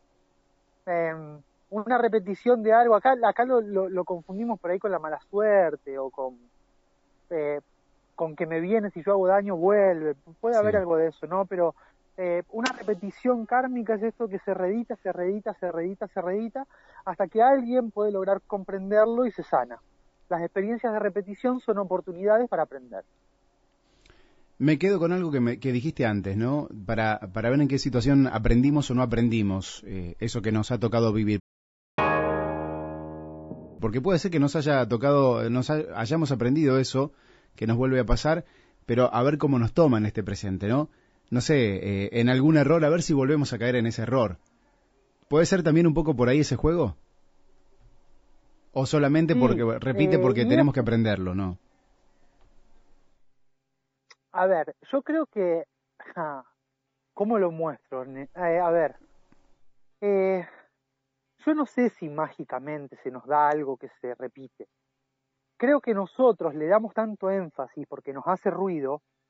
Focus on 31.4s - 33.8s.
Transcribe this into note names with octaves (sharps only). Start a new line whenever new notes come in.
D#2 G#3 A#4 C#5 D#5 G#5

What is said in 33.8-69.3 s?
Porque puede ser que nos haya tocado, nos ha- hayamos aprendido eso que nos vuelve a pasar, pero a ver cómo nos toma en este presente, ¿no? No sé, eh, en algún error, a ver si volvemos a caer en ese error. ¿Puede ser también un poco por ahí ese juego? ¿O solamente Sí, porque, repite eh, porque tenemos que aprenderlo, no? A ver, yo creo que... ja, ¿Cómo lo muestro? Eh, a ver, eh, yo no sé si mágicamente se nos da algo que se repite. Creo que nosotros le damos tanto énfasis porque nos hace ruido